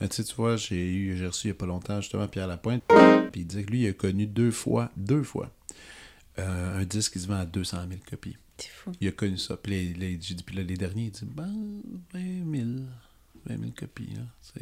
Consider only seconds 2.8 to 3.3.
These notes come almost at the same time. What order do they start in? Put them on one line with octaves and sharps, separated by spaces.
A#4 G#3 D#4 C4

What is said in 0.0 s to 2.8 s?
Mais tu vois, j'ai eu, j'ai reçu il n'y a pas longtemps justement Pierre Lapointe,